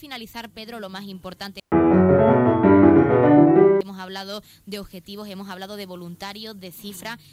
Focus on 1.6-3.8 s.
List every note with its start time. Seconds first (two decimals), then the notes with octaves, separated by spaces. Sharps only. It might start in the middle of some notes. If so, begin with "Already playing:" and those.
1.72 E2 E3
1.90 F#2 F#3
2.09 C#3 C#4
2.19 A3
2.27 B2 B3
2.45 A2 A3
2.63 G2 G3
2.82 E2 E3
2.96 C#3
3.09 B2 B3
3.23 D3 D4
3.37 E3 E4
3.47 F#4
3.56 G3 G4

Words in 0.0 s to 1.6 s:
finalizar, Pedro, lo más importante,